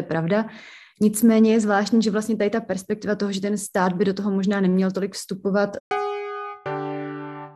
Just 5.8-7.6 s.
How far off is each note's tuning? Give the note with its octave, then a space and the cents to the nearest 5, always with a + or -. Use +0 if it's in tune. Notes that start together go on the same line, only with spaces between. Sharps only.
G#4 -25 F#5 +15
D3 +0 D4 -5 G4 -10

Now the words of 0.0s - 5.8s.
je pravda. Nicméně je zvláštní, že vlastně tady ta perspektiva toho, že ten stát by do toho možná neměl tolik vstupovat,